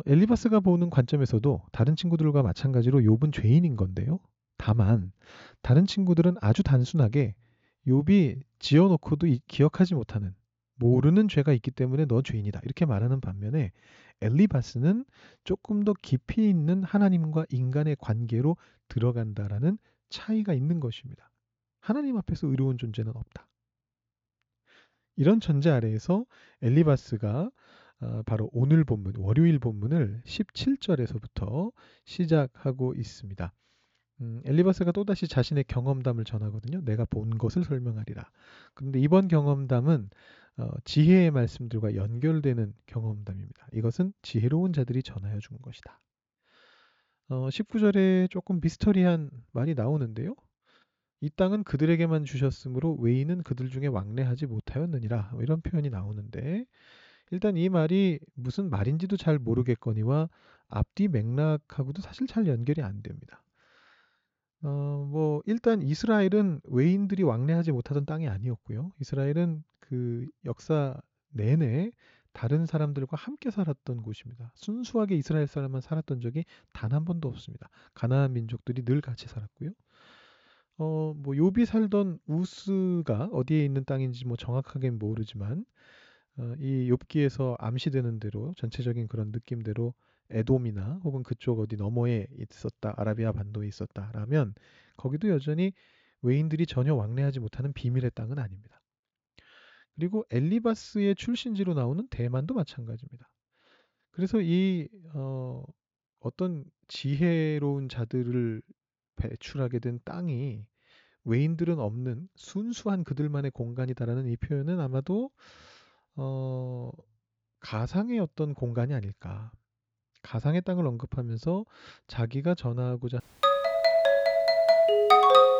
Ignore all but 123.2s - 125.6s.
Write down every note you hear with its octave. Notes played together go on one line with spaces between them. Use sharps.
C#5 D#6
E5
E5
C#5
E5
E5
E5
G#4
F#5 D#6
C#6
C5 D#6